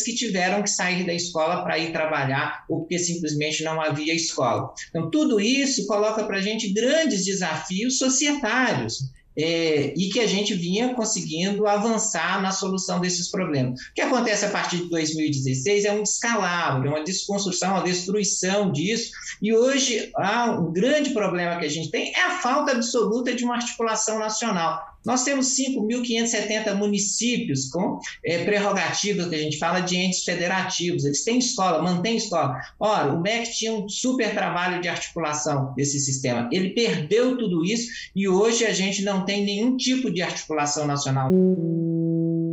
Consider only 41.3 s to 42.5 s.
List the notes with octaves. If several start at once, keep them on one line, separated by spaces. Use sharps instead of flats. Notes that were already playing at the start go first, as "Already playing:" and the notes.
Already playing: F#3
E3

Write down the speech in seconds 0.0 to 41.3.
que tiveram que sair da escola para ir trabalhar ou porque simplesmente não havia escola. Então, tudo isso coloca para a gente grandes desafios societários é, e que a gente vinha conseguindo avançar na solução desses problemas. O que acontece a partir de 2016 é um descalabro, é uma desconstrução, uma destruição disso, e hoje há um grande problema que a gente tem é a falta absoluta de uma articulação nacional. Nós temos 5.570 municípios com é, prerrogativas que a gente fala de entes federativos. Eles têm escola, mantêm escola. Ora, o MEC tinha um super trabalho de articulação desse sistema. Ele perdeu tudo isso e hoje a gente não tem nenhum tipo de articulação nacional